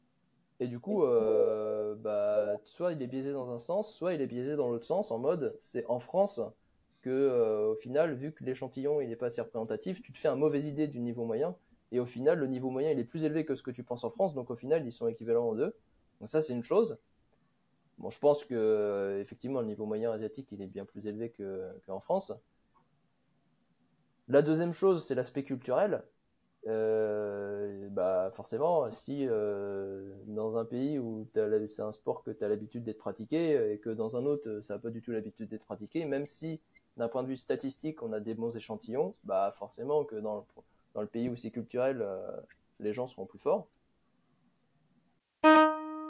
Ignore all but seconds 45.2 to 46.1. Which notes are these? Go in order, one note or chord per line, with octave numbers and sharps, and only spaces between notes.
D#4